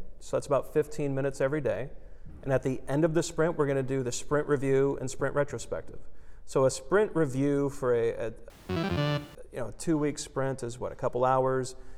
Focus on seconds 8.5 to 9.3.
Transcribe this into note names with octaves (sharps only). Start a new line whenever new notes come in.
F#2
E3
G3
F2
D3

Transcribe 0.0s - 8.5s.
So, that's about 15 minutes every day. And at the end of the sprint, we're going to do the sprint review and sprint retrospective. So a sprint review for a, a